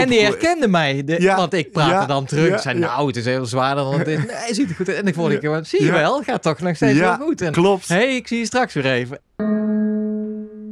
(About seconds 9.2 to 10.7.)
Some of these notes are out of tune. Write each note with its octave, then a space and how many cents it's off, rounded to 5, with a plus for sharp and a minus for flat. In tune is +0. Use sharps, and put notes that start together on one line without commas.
G#3 +45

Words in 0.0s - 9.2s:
en die herkende mij. De, Ja, want ik praatte ja, dan terug. ja, zei, ja. nou, het is heel zwaarder dan het is. Nee, hij ziet er goed uit. En ik vond, ik, zie je Ja. wel, gaat toch nog steeds Ja, wel goed. En, Klopt. hé, hey, ik zie je straks weer even.